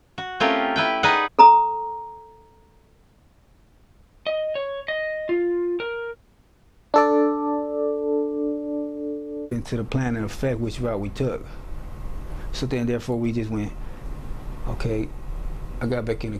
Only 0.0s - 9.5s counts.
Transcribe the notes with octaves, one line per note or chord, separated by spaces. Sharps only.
F#4
A3 C4 C#4 F4 G4 A#4
E4 B4 G5
D#4 G#4 B4 D5 D#5 F#5
A4 A#5 D#6
D#5
C#5
D#5
F4
A#4
D4 A4 D5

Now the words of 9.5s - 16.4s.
into the plan and effect which route we took. So then therefore we just went, okay, I got back in the